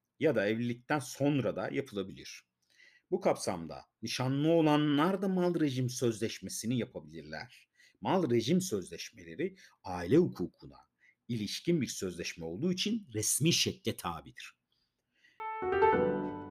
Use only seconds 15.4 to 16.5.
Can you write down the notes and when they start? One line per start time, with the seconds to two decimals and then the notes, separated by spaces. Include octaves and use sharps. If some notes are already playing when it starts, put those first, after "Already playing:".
Already playing: A4
15.62 F#4
15.72 G4
15.82 A4
15.92 G1 G2 D3 F#3 B4